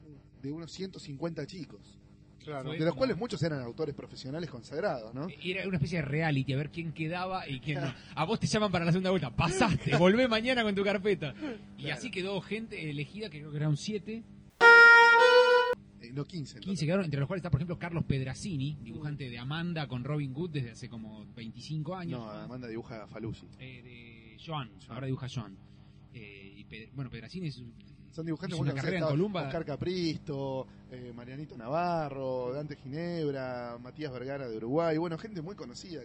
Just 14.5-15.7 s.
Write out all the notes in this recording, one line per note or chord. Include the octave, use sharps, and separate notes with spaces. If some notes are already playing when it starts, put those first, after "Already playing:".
A#4
B4